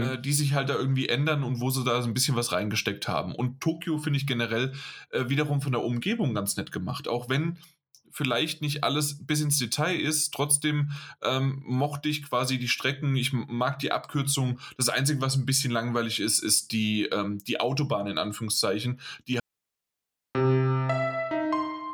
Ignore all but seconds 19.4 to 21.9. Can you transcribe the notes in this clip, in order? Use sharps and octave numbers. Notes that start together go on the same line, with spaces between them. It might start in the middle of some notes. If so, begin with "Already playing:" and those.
C3
E5
D#4
C6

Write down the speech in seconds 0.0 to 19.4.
äh, die sich halt da irgendwie ändern und wo sie da so ein bisschen was reingesteckt haben. Und Tokio finde ich generell äh, wiederum von der Umgebung ganz nett gemacht. Auch wenn vielleicht nicht alles bis ins Detail ist, trotzdem ähm, mochte ich quasi die Strecken, ich mag die Abkürzung. Das Einzige, was ein bisschen langweilig ist, ist die, ähm, die Autobahn in Anführungszeichen, die